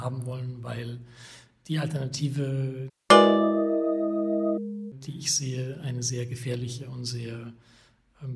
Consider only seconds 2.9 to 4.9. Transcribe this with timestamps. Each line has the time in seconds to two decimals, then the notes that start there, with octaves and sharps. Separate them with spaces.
3.10 G#3 E4 F#4 A#4 B4 D5 D#5 G#5